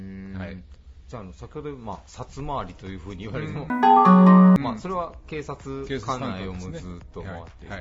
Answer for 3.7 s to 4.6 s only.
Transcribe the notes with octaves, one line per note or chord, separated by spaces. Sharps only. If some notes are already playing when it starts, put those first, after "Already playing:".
Already playing: B3 D#4
G#4 G5 A5
D6
F#3 C#6 D#6
D#4 C6 D6